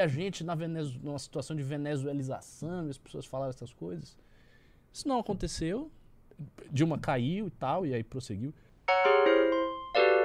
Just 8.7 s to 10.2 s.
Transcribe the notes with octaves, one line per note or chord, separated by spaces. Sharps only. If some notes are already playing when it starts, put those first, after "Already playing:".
C#5 F#5 A#5 E6 C#7
G4 G#4 C#5 C6 F6
E4 C5 C7
C6
F#4 G4 A4 B4 D5 F5